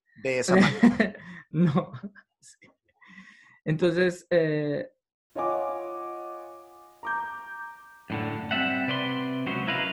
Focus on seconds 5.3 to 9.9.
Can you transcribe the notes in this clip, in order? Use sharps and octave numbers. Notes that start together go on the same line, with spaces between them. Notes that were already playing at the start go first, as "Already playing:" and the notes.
F4 C#5 D#5 F#5 G#5 D6
A#5 D6 G6
F#2 A2 D3
G3 C4 E5 F#5
C3 B4 D5 E5 C6
C#2 F#3 B3 C#4 C5
E4 A#4 B4 D#5 F5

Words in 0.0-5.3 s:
de esa manera. no, Entonces, eh,